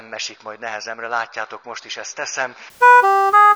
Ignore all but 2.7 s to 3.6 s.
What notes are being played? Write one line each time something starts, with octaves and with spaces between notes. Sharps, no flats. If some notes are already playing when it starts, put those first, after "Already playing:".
B4
G4
G#4